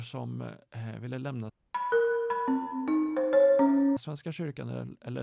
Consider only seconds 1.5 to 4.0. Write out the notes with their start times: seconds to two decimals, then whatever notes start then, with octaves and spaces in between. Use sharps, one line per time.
1.74 B5
1.92 A#4
2.30 B5
2.48 C4
2.88 D#4
3.17 C5
3.33 C#5
3.59 C#4